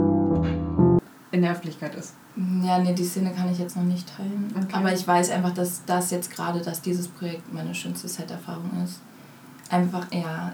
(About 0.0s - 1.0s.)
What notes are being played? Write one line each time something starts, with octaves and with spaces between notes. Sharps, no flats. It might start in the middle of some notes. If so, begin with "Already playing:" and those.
Already playing: G#1 G2 E3
E2
C3 F3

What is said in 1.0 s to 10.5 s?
in der Öffentlichkeit ist. Ja, nee, die Szene kann ich jetzt noch nicht teilen. Okay. Aber ich weiß einfach, dass das jetzt gerade, dass dieses Projekt meine schönste Set-Erfahrung ist. Einfach, ja.